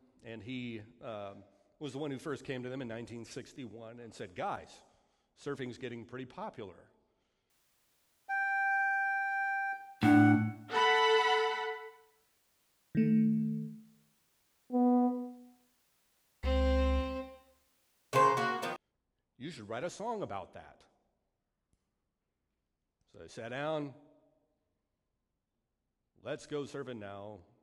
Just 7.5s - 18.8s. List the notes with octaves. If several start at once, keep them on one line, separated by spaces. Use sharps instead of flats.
G5
A2 D4 F#5
A4 F#5 B5
D#3 A3
B3
C#2 C4
C#3 E3 A#3 C5
A#3 F#4
D#3 F3 B3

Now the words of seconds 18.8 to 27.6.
You should write a song about that. So they sat down. Let's go surfing now.